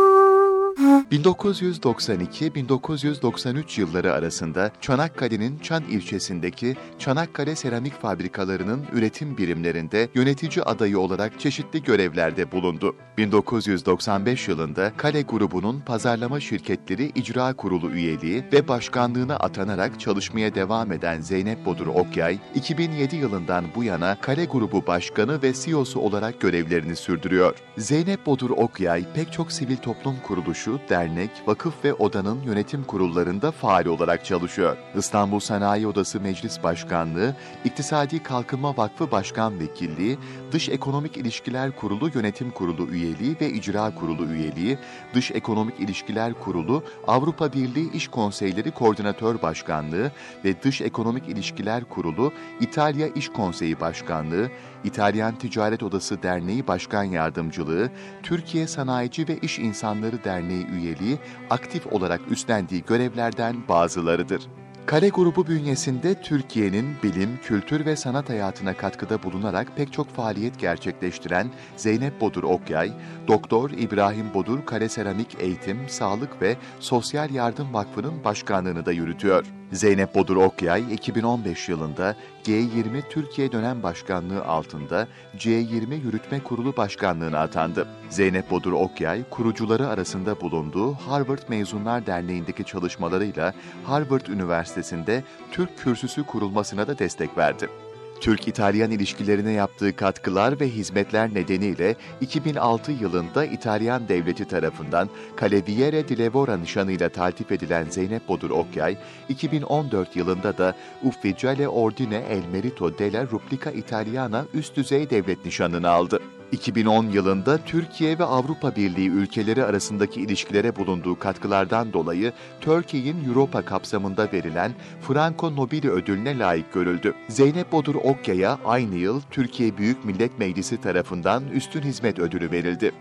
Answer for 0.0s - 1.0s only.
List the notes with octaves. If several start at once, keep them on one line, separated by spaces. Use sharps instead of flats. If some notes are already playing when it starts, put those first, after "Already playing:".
Already playing: G4
C#4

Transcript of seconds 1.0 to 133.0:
1992-1993 yılları arasında Çanakkale'nin Çan ilçesindeki Çanakkale Seramik Fabrikalarının üretim birimlerinde yönetici adayı olarak çeşitli görevlerde bulundu. 1995 yılında Kale grubunun pazarlama şirketleri icra kurulu üyeliği ve başkanlığına atanarak çalışmaya devam eden Zeynep Bodur Okyay, 2007 yılından bu yana Kale grubu başkanı ve CEO'su olarak görevlerini sürdürüyor. Zeynep Bodur Okyay pek çok sivil toplum kuruluşu, dernek, vakıf ve odanın yönetim kurullarında faal olarak çalışıyor. İstanbul Sanayi Odası Meclis Başkanlığı, İktisadi Kalkınma Vakfı Başkan Vekilliği, Dış Ekonomik İlişkiler Kurulu Yönetim Kurulu üyeliği ve İcra Kurulu üyeliği, Dış Ekonomik İlişkiler Kurulu, Avrupa Birliği İş Konseyleri Koordinatör Başkanlığı ve Dış Ekonomik İlişkiler Kurulu, İtalya İş Konseyi Başkanlığı, İtalyan Ticaret Odası Derneği Başkan Yardımcılığı, Türkiye Sanayici ve İş İnsanları Derneği üyeliği aktif olarak üstlendiği görevlerden bazılarıdır. Kale grubu bünyesinde Türkiye'nin bilim, kültür ve sanat hayatına katkıda bulunarak pek çok faaliyet gerçekleştiren Zeynep Bodur Okyay, Doktor İbrahim Bodur Kale Seramik Eğitim, Sağlık ve Sosyal Yardım Vakfı'nın başkanlığını da yürütüyor. Zeynep Bodur Okyay, 2015 yılında G20 Türkiye Dönem Başkanlığı altında C20 Yürütme Kurulu Başkanlığı'na atandı. Zeynep Bodur Okyay, kurucuları arasında bulunduğu Harvard Mezunlar Derneği'ndeki çalışmalarıyla Harvard Üniversitesi'nde Türk kürsüsü kurulmasına da destek verdi. Türk-İtalyan ilişkilerine yaptığı katkılar ve hizmetler nedeniyle 2006 yılında İtalyan devleti tarafından Cavaliere di Levora nişanıyla taltif edilen Zeynep Bodur Okyay, 2014 yılında da Ufficiale Ordine El Merito della Repubblica Italiana üst düzey devlet nişanını aldı. 2010 yılında Türkiye ve Avrupa Birliği ülkeleri arasındaki ilişkilere bulunduğu katkılardan dolayı Turkey'in Europa kapsamında verilen Franco Nobili ödülüne layık görüldü. Zeynep Bodur Okyay'a aynı yıl Türkiye Büyük Millet Meclisi tarafından Üstün Hizmet Ödülü verildi.